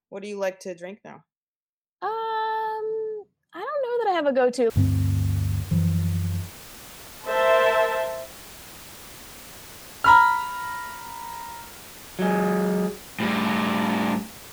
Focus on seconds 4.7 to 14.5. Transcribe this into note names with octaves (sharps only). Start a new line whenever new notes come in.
D2 G2 A3 C4
F#2 E3 F3
A#4 C5 E5 A5
A#5 B5 F6
F#3 G#3
A2 G3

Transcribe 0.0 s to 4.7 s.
What do you like to drink now? Um, I don't know that I have a go-to.